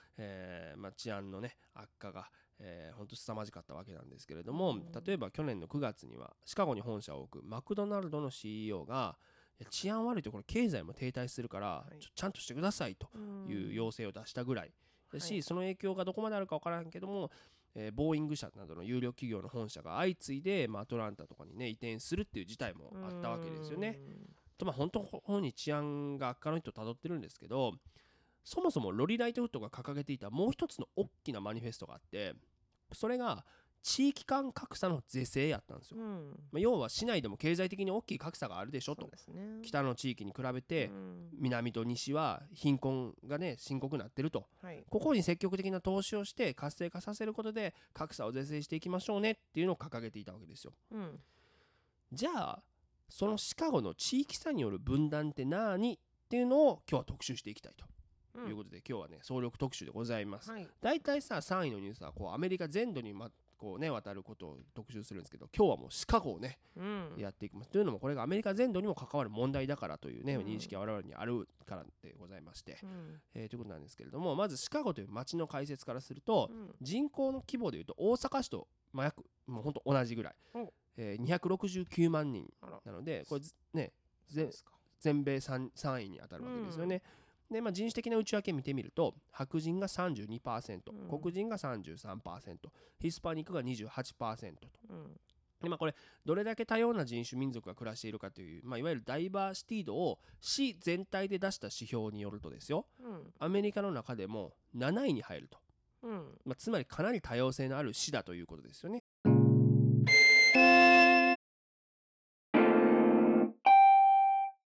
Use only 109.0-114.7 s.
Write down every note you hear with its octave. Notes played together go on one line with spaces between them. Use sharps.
A#2 C#3 G#3
C7
C4 F4 E7
D#3 A3 A#3 C4 F4 A4
G5